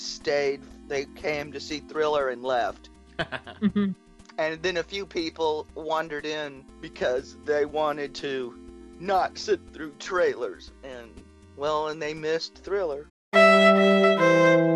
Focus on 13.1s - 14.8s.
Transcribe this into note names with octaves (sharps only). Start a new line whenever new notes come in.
G3 E5
E5
E3 C5